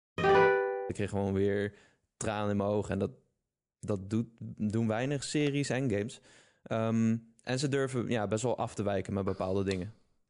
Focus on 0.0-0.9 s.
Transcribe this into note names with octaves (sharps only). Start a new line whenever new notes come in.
D#5
G4
D5
B4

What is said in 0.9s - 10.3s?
Ik kreeg gewoon weer tranen in mijn ogen. En dat, dat doet, doen weinig series en games. Ehm, en ze durven ja, best wel af te wijken met bepaalde dingen.